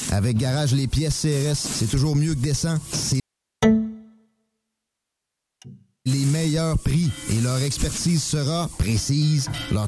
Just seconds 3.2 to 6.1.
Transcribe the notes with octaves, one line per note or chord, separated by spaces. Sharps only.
A3 E5